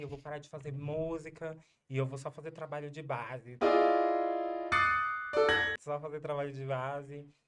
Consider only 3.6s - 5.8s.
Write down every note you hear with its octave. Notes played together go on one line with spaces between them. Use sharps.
E4 F4 G#4 D5 D#5
D6 D#6 F#6 A6 C7 C#7
A4 D5
G#6 A#6 F#7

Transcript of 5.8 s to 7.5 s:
só fazer trabalho de base.